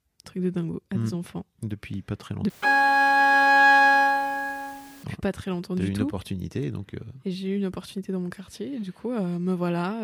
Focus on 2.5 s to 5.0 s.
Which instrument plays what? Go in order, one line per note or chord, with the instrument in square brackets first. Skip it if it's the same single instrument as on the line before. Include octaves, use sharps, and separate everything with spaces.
[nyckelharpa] C#4 G#5